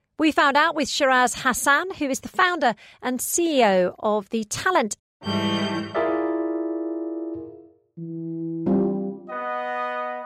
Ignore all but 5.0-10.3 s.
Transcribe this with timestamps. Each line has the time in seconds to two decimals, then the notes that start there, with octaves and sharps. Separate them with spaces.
5.24 G#2 E3 G3 A3 G6
5.95 E4 F4 G#4 A#4 D5 E5
7.98 E3
8.66 G3 C4 F4
9.30 B3 D#5 F#5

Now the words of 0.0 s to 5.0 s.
We found out with Shiraz Hassan, who is the founder and CEO of the talent